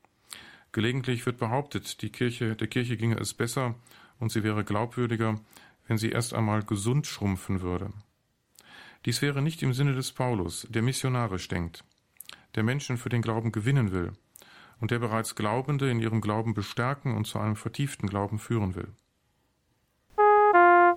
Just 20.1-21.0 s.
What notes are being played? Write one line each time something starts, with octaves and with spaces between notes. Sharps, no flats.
G#4
F4